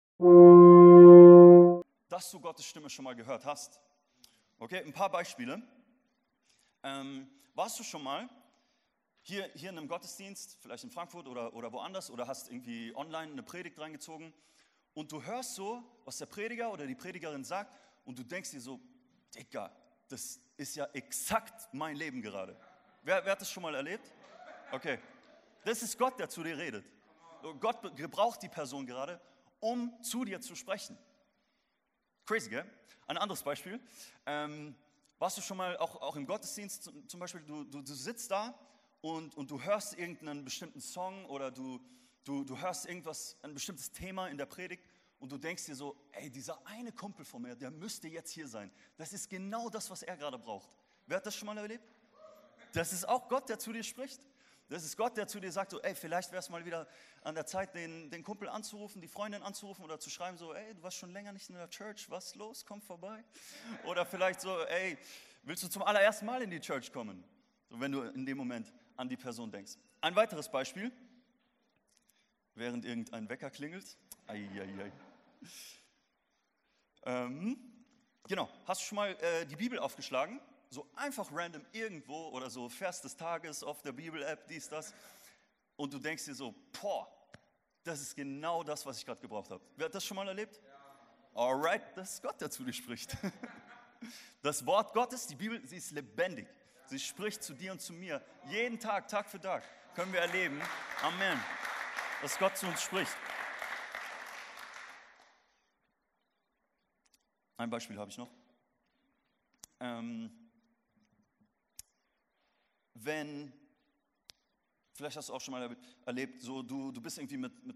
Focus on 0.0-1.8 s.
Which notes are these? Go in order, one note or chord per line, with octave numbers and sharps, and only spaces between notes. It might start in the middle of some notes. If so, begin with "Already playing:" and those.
F3 F4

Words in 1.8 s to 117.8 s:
dass du Gottes Stimme schon mal gehört hast. Okay, ein paar Beispiele. Ähm, warst du schon mal hier, hier in einem Gottesdienst, vielleicht in Frankfurt oder, oder woanders, oder hast irgendwie online eine Predigt reingezogen und du hörst so, was der Prediger oder die Predigerin sagt und du denkst dir so, Digga, das ist ja exakt mein Leben gerade. Wer, wer hat das schon mal erlebt? Okay, das ist Gott, der zu dir redet. Gott gebraucht die Person gerade, um zu dir zu sprechen. Crazy, gell? Ein anderes Beispiel. Ähm, warst du schon mal auch, auch im Gottesdienst zum Beispiel, du, du, du sitzt da und, und du hörst irgendeinen bestimmten Song oder du, du, du hörst irgendwas, ein bestimmtes Thema in der Predigt und du denkst dir so, ey, dieser eine Kumpel von mir, der müsste jetzt hier sein. Das ist genau das, was er gerade braucht. Wer hat das schon mal erlebt? Das ist auch Gott, der zu dir spricht. Das ist Gott, der zu dir sagt, so, ey, vielleicht wäre es mal wieder an der Zeit, den, den Kumpel anzurufen, die Freundin anzurufen oder zu schreiben, so, ey, du warst schon länger nicht in der Church, was los, komm vorbei. Oder vielleicht so, ey, willst du zum allerersten Mal in die Church kommen? So, wenn du in dem Moment an die Person denkst. Ein weiteres Beispiel, während irgendein Wecker klingelt. Eieiei. Ähm, genau, hast du schon mal äh, die Bibel aufgeschlagen? So einfach random irgendwo oder so Vers des Tages auf der Bibel-App, dies, das. Und du denkst dir so, boah, das ist genau das, was ich gerade gebraucht habe. Wer hat das schon mal erlebt? Ja. Alright, das ist Gott, der zu dir spricht. Das Wort Gottes, die Bibel, sie ist lebendig. Sie spricht zu dir und zu mir. Jeden Tag, Tag für Tag können wir erleben. Amen. Dass Gott zu uns spricht. Ein Beispiel habe ich noch. Ähm, wenn, vielleicht hast du auch schon mal erlebt, so du, du bist irgendwie mit, mit ein